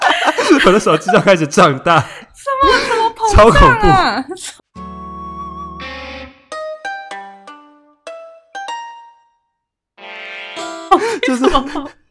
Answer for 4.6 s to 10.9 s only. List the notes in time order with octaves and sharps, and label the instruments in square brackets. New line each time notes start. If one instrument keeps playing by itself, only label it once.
[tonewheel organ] D2 [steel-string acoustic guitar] E3 F#3 A3 [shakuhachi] C#6
[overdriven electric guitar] C4 C#4
[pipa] D#5
G5
G3
D4
E5
G5
A#5
[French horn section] F3 G3 A3
[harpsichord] E4 G4 F5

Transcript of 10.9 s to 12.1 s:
就是